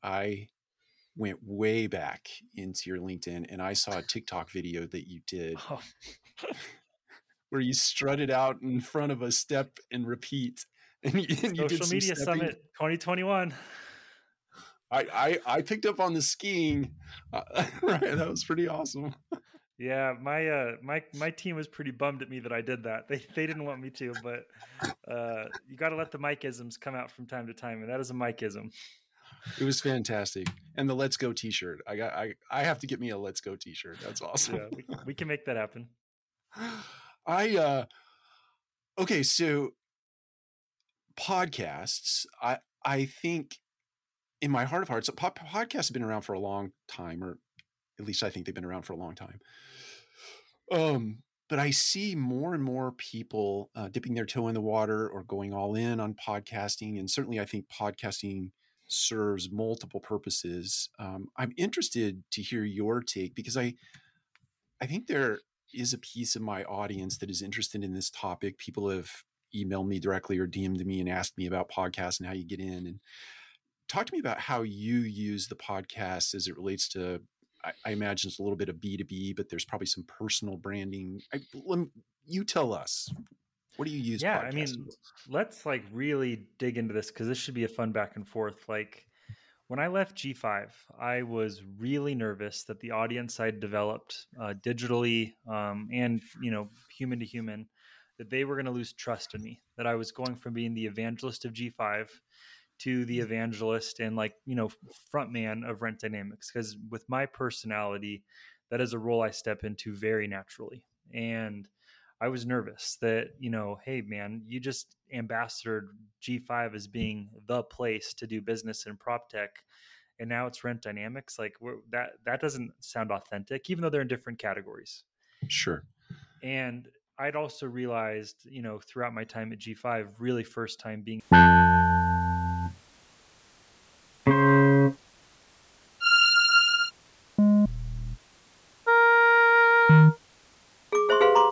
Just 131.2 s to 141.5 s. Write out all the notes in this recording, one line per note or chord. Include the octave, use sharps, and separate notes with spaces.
F2 A5 F#6 G6
C#3 C5
F6
G#3
D#1
A#4
D#3
G#4 D6
G#4 C5 E5 C6 C#6
G4 G#4 B4 F5 C6
A#5 C6 D6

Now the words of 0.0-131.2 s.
I went way back into your LinkedIn and I saw a TikTok video that you did oh. where you strutted out in front of a step and repeat. And you, and you Social Media stepping. Summit 2021. I, I, I picked up on the skiing. Uh, right, that was pretty awesome. Yeah, my uh my my team was pretty bummed at me that I did that. They they didn't want me to, but uh you got to let the Mikeisms come out from time to time, and that is a Mikeism. It was fantastic, and the "Let's Go" T-shirt. I got I I have to get me a "Let's Go" T-shirt. That's awesome. Yeah, we, we can make that happen. I uh okay, so podcasts. I I think in my heart of hearts, podcasts have been around for a long time, or at least I think they've been around for a long time. Um, but I see more and more people uh, dipping their toe in the water or going all in on podcasting. And certainly, I think podcasting serves multiple purposes. Um, I'm interested to hear your take because I, I think there is a piece of my audience that is interested in this topic. People have emailed me directly or DM'd me and asked me about podcasts and how you get in. And talk to me about how you use the podcast as it relates to I, I, imagine it's a little bit of B2B, but there's probably some personal branding. I, you tell us. What do you use? Yeah, I mean, let's like really dig into this because this should be a fun back and forth. Like when I left G5, I was really nervous that the audience I'd developed uh, digitally um, and you know human to human that they were going to lose trust in me. That I was going from being the evangelist of G5 to the evangelist and like you know front man of rent dynamics because with my personality that is a role i step into very naturally and i was nervous that you know hey man you just ambassadored g5 as being the place to do business in prop tech and now it's rent dynamics. Like that that doesn't sound authentic even though they're in different categories. Sure. And I'd also realized, you know, throughout my time at G5, really first time being